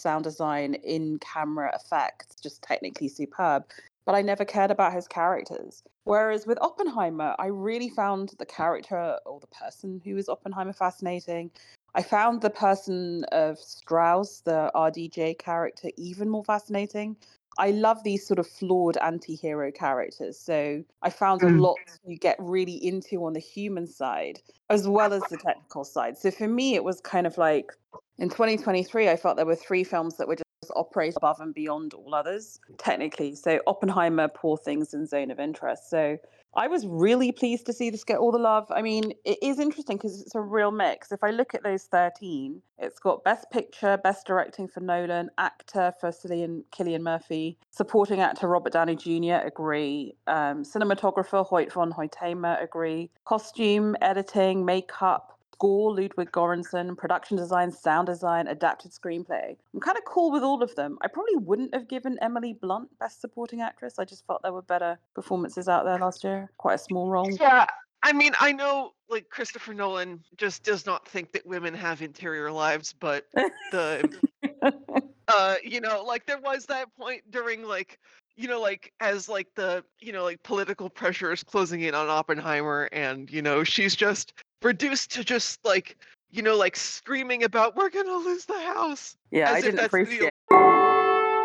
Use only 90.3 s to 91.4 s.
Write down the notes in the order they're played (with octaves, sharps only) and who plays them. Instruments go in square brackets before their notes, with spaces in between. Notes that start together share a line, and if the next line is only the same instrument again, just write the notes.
[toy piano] G4 F#5 [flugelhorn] A4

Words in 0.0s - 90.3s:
sound design, in camera effects, just technically superb but I never cared about his characters. Whereas with Oppenheimer, I really found the character or the person who was Oppenheimer fascinating. I found the person of Strauss, the RDJ character, even more fascinating. I love these sort of flawed anti hero characters. So I found mm. a lot to get really into on the human side as well as the technical side. So for me, it was kind of like in 2023, I felt there were three films that were just operate above and beyond all others, technically. So Oppenheimer, Poor Things, and Zone of Interest. So I was really pleased to see this get all the love. I mean, it is interesting because it's a real mix. If I look at those 13, it's got Best Picture, Best Directing for Nolan, Actor for Cillian, Cillian Murphy, Supporting Actor Robert Downey Jr., agree, um, Cinematographer Hoyte van Hoytema, agree, Costume, Editing, Makeup, score, Ludwig Göransson, production design, sound design, adapted screenplay. I'm kind of cool with all of them. I probably wouldn't have given Emily Blunt Best Supporting Actress. I just felt there were better performances out there last year. Quite a small role. Yeah. I mean, I know like Christopher Nolan just does not think that women have interior lives, but the uh you know, like there was that point during like you know, like as like the you know like political pressure is closing in on Oppenheimer, and you know she's just reduced to just like you know like screaming about we're gonna lose the house yeah i didn't appreciate the